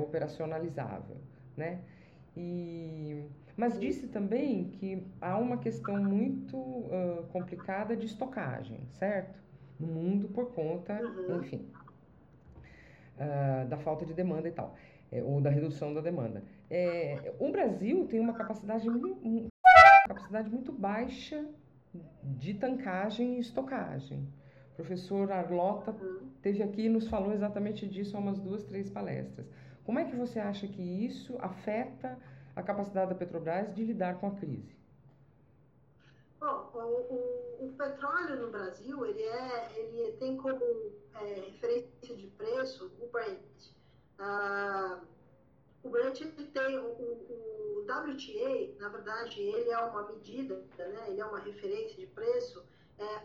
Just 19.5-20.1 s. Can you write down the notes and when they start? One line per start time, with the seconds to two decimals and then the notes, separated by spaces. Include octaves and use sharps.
19.65 F#5
19.74 E5
19.84 G5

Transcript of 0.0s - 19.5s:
operacionalizável, né? E, mas disse também que há uma questão muito uh, complicada de estocagem, certo? No mundo por conta, uhum. enfim, uh, da falta de demanda e tal, é, ou da redução da demanda. É, o Brasil tem uma capacidade, uma